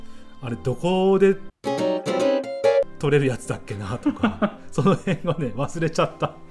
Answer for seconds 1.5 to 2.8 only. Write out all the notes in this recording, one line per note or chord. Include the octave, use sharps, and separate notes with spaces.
C3 C#4 G#4
F#3 G3 D#4
E3 F#3 G3 C4 E4 F4
C4 C#4 D#4 G4 G#4 B4
F5
A#4 C#5 D5 E5 F5 G#5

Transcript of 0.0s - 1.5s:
あれどこで